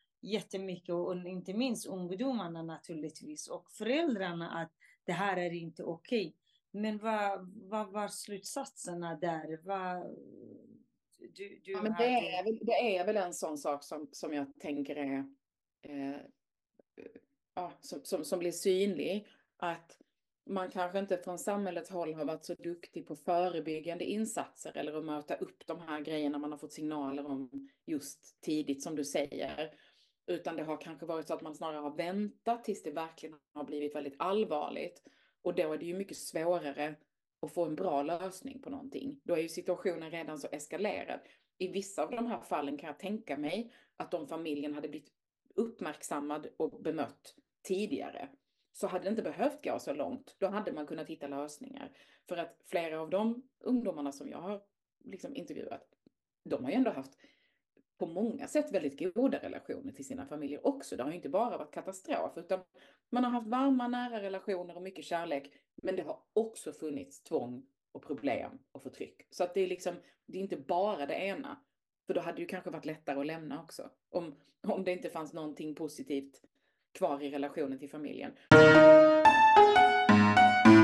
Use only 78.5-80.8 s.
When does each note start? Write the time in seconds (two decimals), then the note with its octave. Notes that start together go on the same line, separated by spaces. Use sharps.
78.51 D#3
78.75 D#4
79.25 A5
79.56 G#4
79.76 F#5
80.09 G#2
80.37 F#5
80.65 A2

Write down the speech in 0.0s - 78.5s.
jättemycket och inte minst ungdomarna naturligtvis och föräldrarna att det här är inte okej. Okay men vad, vad var slutsatserna där? Vad, du, du ja, men det, är väl, det är väl en sån sak som, som jag tänker är eh, ja, som, som, som blir synlig. Att man kanske inte från samhällets håll har varit så duktig på förebyggande insatser eller att möta upp de här grejerna man har fått signaler om just tidigt som du säger. Utan det har kanske varit så att man snarare har väntat tills det verkligen har blivit väldigt allvarligt. Och då är det ju mycket svårare att få en bra lösning på någonting. Då är ju situationen redan så eskalerad. I vissa av de här fallen kan jag tänka mig att om familjen hade blivit uppmärksammad och bemött tidigare så hade det inte behövt gå så långt. Då hade man kunnat hitta lösningar. För att flera av de ungdomarna som jag har liksom intervjuat, de har ju ändå haft på många sätt väldigt goda relationer till sina familjer också. Det har inte bara varit katastrof, utan man har haft varma, nära relationer och mycket kärlek. Men det har också funnits tvång och problem och förtryck. Så att det är liksom, det är inte bara det ena. För då hade det ju kanske varit lättare att lämna också. Om, om det inte fanns någonting positivt kvar i relationen till familjen.